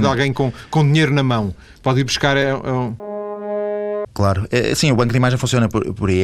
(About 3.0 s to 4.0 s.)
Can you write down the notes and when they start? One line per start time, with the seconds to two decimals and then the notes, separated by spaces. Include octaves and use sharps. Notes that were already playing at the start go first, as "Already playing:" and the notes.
Already playing: G#3
3.37 G#3